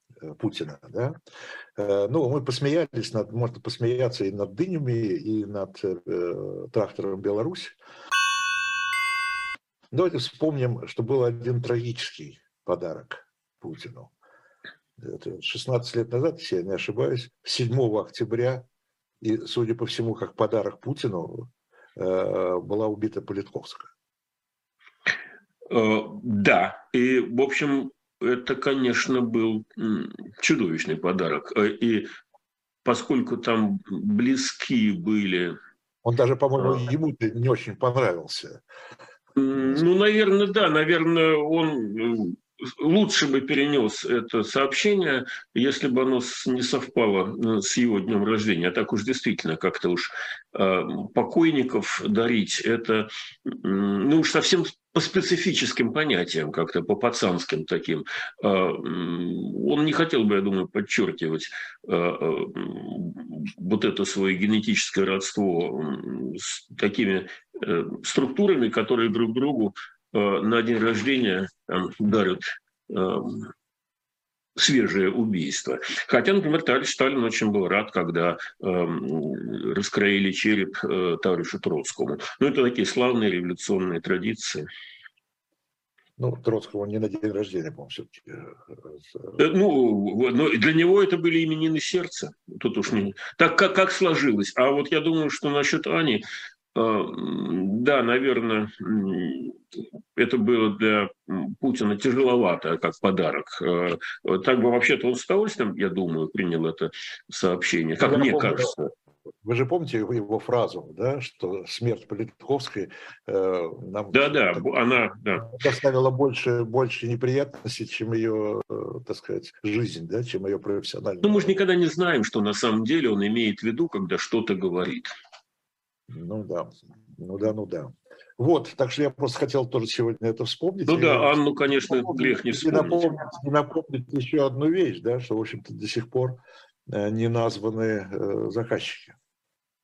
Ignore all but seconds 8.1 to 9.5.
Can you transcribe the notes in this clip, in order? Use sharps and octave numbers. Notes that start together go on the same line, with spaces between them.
C#6 F#6 G6 E7 F#7
C7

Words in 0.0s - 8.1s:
э, Путина. Да? Э, ну, мы посмеялись, над, можно посмеяться и над дынями, и над э, трактором «Беларусь».